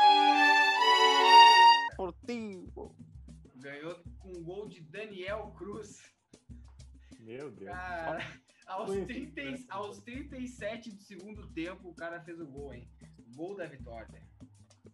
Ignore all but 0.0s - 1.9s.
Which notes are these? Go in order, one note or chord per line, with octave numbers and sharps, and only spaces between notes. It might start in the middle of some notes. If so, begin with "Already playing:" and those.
Already playing: D4 G4 G#5
A5
C#4 F#4 A4 B5
A#5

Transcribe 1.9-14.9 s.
Esportivo. Ganhou com um gol de Daniel Cruz. Meu Deus. Cara, aos, Foi- 30, e- aos 37 do segundo tempo, o cara fez o gol, hein? Gol da vitória.